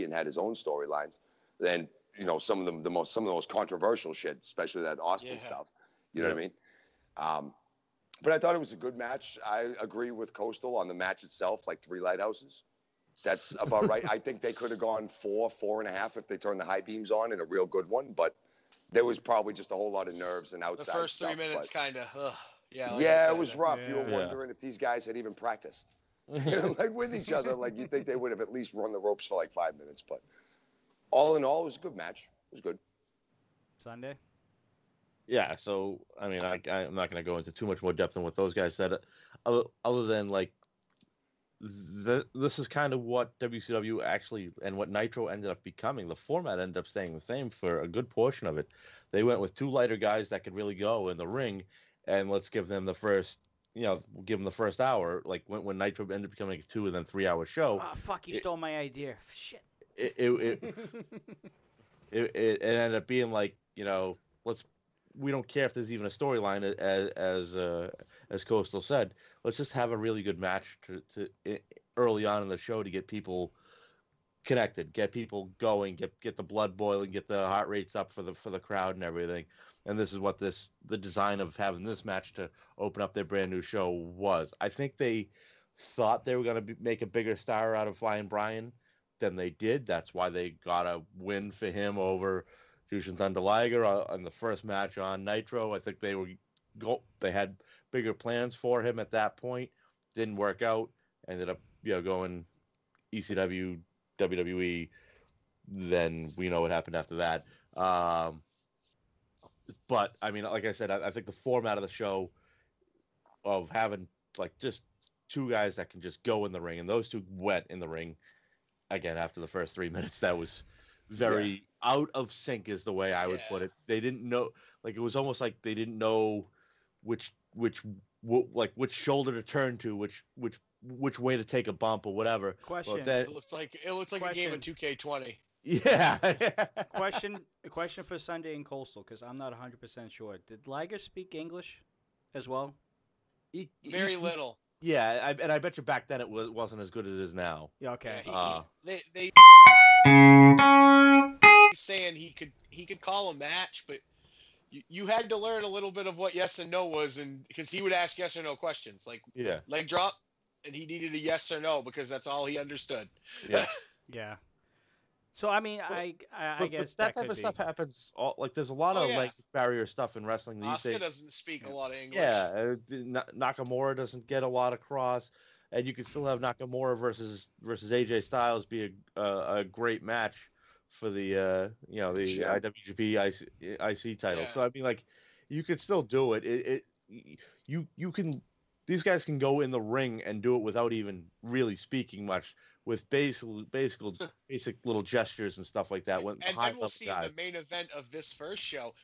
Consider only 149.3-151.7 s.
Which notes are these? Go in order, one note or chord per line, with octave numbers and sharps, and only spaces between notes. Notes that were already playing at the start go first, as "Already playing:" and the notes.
C6
F#5
C#3
C#4
G#4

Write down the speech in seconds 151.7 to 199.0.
saying he could he could call a match, but you, you had to learn a little bit of what yes and no was, and because he would ask yes or no questions, like Yeah, leg drop, and he needed a yes or no because that's all he understood. yeah. Yeah. So I mean, I I, I but, guess but that, type could of be. stuff happens. All, like there's a lot Oh, of yeah. language barrier stuff in wrestling these Asuka days. doesn't speak a lot of English. Yeah, uh, Nakamura doesn't get a lot across, and you can still have Nakamura versus versus AJ Styles be a a, a great match for the uh, you know the Yeah. IWGP IC, IC title. Yeah. So I mean, like, you could still do it. It, it you you can these guys can go in the ring and do it without even really speaking much with basic basic basic little gestures and stuff like that. When And then we'll level see in guys. the main event of this first show